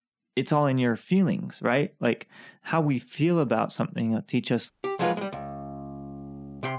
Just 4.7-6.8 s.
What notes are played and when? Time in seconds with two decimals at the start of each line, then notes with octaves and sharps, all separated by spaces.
4.84 G4
4.99 F3 F#3 G#3 A#3 F4 B4
5.17 G3 G#3
5.33 C#2
6.63 C3 G5 C6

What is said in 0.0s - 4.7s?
it's all in your feelings, right? Like how we feel about something will teach us.